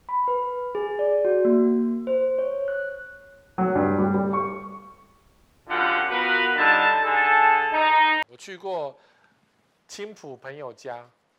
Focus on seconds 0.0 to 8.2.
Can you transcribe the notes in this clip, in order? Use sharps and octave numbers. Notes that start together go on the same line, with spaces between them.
B5
B4
G#4
D5
F#4
A#3
C5
C#5
F#6
F#3
G2
G3
G3
C#6
F#2 D3 F4 G4 F#5
B3 F4 F#4 A#4 B4
D3 G3 D#4 A5
D3 G#4 A4 A5
D#4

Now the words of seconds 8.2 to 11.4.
我去过青埔朋友家，